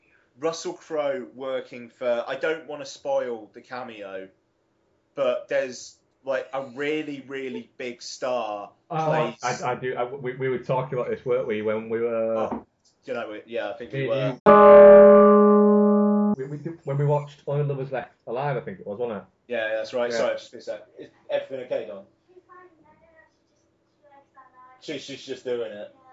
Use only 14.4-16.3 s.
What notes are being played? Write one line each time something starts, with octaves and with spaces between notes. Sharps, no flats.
G#3 D5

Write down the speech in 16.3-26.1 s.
we, we when we watched Only Lovers Left Alive, I think it was, wasn't it? Yeah, that's right. Yeah. Sorry, just a sec. Is everything okay, Don? She, she's just doing it.